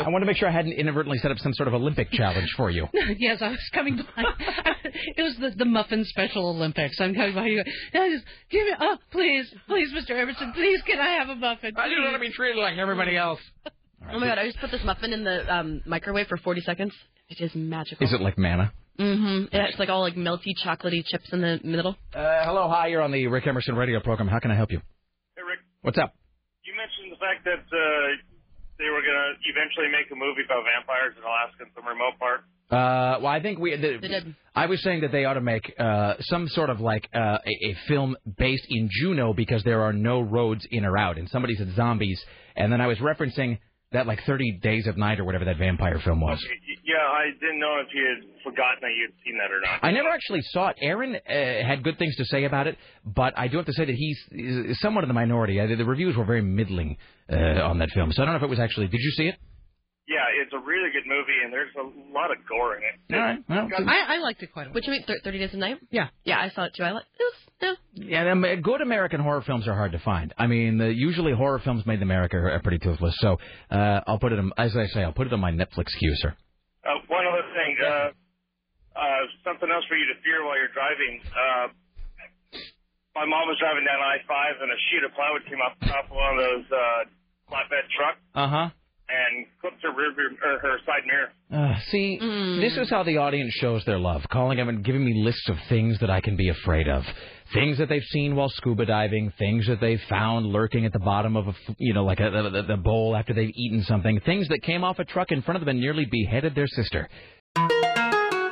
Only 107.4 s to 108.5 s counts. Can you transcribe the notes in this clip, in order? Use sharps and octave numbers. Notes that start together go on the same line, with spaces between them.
E3
A#4
F5
A#3
G#4
F#4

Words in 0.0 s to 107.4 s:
I want to make sure I hadn't inadvertently set up some sort of Olympic challenge for you. yes, I was coming by. it was the, the muffin special Olympics. I'm coming by you. Yeah, just give me. Oh, please, please, Mr. Emerson, please, can I have a muffin? I just want to be treated like everybody else. Oh my god, I just put this muffin in the um, microwave for 40 seconds. It is magical. Is it like manna? Mm-hmm. It's like all like melty, chocolatey chips in the middle. Uh, hello, hi. You're on the Rick Emerson radio program. How can I help you? Hey, Rick, What's up? you mentioned the fact that uh, they were going to eventually make a movie about vampires in Alaska in some remote part. Uh, well, I think we. The, I was saying that they ought to make uh, some sort of like uh, a, a film based in Juneau because there are no roads in or out, and somebody said zombies, and then I was referencing that like 30 Days of Night or whatever that vampire film was. Yeah, I didn't know if you had forgotten that you had seen that or not. I never actually saw it. Aaron uh, had good things to say about it, but I do have to say that he's is somewhat in the minority. Uh, the reviews were very middling uh, on that film, so I don't know if it was actually. Did you see it? Yeah, it's a really good movie, and there's a lot of gore in it. All right. Well, I, I liked it quite a bit. Which you mean, Thir- 30 Days of Night? Yeah. Yeah, I saw it too. I like it. Was, yeah. Yeah, um, good American horror films are hard to find. I mean, the, usually horror films made in America are pretty toothless. So uh, I'll put it, in, as I say, I'll put it on my Netflix queue, sir. Uh, one other thing, uh, uh, something else for you to fear while you're driving. Uh, my mom was driving down I-5, and a sheet of plywood came off the top of one of those uh, flatbed trucks Uh huh. And clipped her rear view, or her side mirror. Uh, see, this is how the audience shows their love, calling them and giving me lists of things that I can be afraid of. Things that they've seen while scuba diving, things that they've found lurking at the bottom of a, f- you know, like a, the, the bowl after they've eaten something, things that came off a truck in front of them and nearly beheaded their sister.